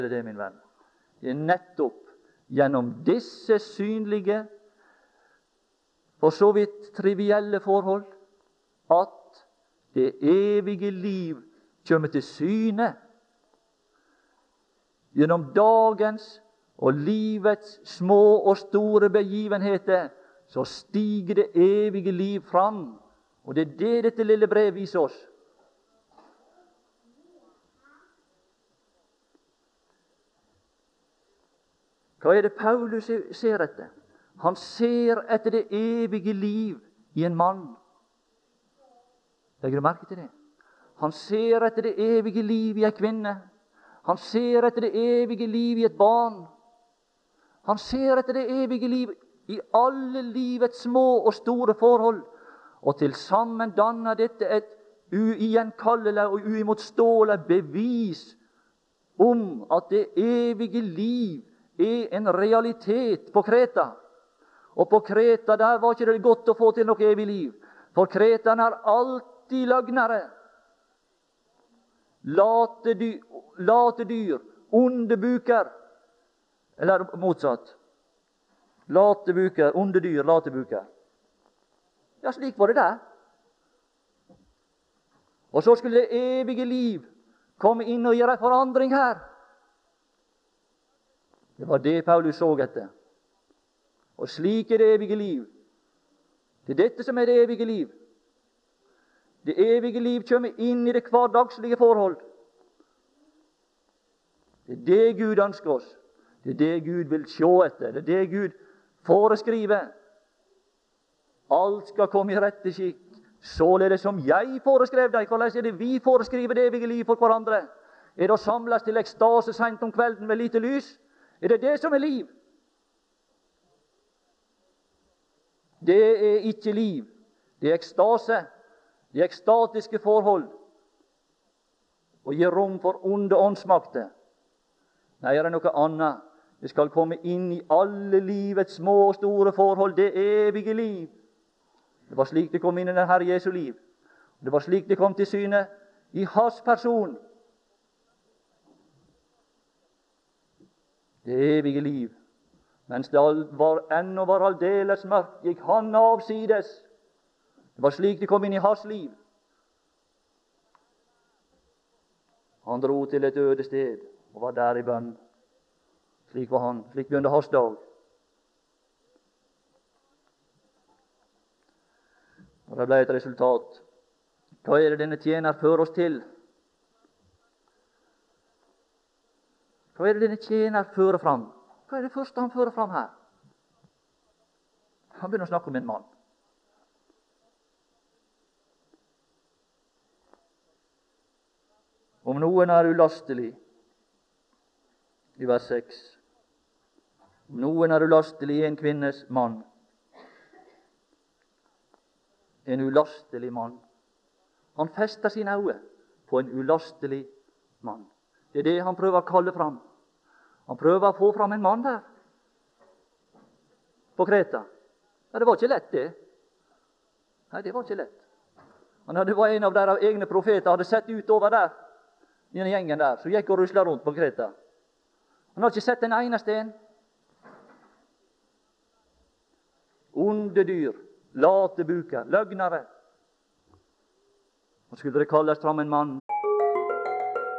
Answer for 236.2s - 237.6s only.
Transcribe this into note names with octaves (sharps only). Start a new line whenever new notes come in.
G#5
G#4
F5
F#4
B4
F#5
F#5
B4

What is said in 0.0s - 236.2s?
det, det, min venn. Det er nettopp gjennom disse synlige, for så vidt trivielle forhold at det evige liv kommer til syne gjennom dagens og livets små og store begivenheter, så stiger det evige liv fram. Og det er det dette lille brevet viser oss. Hva er det Paulus ser etter? Han ser etter det evige liv i en mann. Legger du merke til det? Han ser etter det evige liv i ei kvinne. Han ser etter det evige liv i et barn. Han ser etter det evige liv i alle livets små og store forhold. Og til sammen danner dette et ugjenkallelig og uimotståelig bevis om at det evige liv er en realitet på Kreta. Og på Kreta der var ikke det godt å få til noe evig liv. For kreterne er alltid løgnere late dyr, late dyr onde buker. Eller motsatt. Late buker, onde dyr, late buker. Ja, slik var det der. Og så skulle det evige liv komme inn og gjøre en forandring her. Det var det Paulus så etter. Og slik er det evige liv. Det er dette som er det evige liv. Det evige liv kommer inn i det hverdagslige forhold. Det er det Gud ønsker oss. Det er det Gud vil se etter. Det er det Gud foreskriver. Alt skal komme i rette skikk, Således som jeg foreskrev deg. Hvordan er det vi foreskriver det evige liv for hverandre? Er det å samles til ekstase seint om kvelden med lite lys? Er det det som er liv? Det er ikke liv. Det er ekstase. Det er ekstatiske forhold. Å gi rom for onde åndsmakter. Nei, er det noe annet. Det skal komme inn i alle livets små og store forhold. Det evige liv. Det var slik det kom inn i den Herre Jesu liv. Det var slik det kom til syne i hans person. Det evige liv. Mens det var, ennå var aldeles mørkt, gikk han avsides. Det var slik det kom inn i hans liv. Han dro til et øde sted og var der i bønn. Slik var han. Slik begynte hans dag. Og det ble et resultat. Hva er det denne tjener fører oss til? Hva er det denne tjener fører fram? Hva er det første han fører fram her? Han begynner å snakke om en mann. Om noen er ulastelig, i vers 6 Om noen er ulastelig i en kvinnes mann, en ulastelig mann Han fester sine øyne på en ulastelig mann. Det er det han prøver å kalle fram. Han prøver å få fram en mann der på Kreta. Ja, Det var ikke lett, det. Nei, det var ikke lett. Han hadde, var en av deres egne profeter hadde sett utover der, i den gjengen der, som gikk og rusla rundt på Kreta. Han har ikke sett en eneste en. Onde dyr, late buker, løgnere. Og skulle det kalles fram en mann,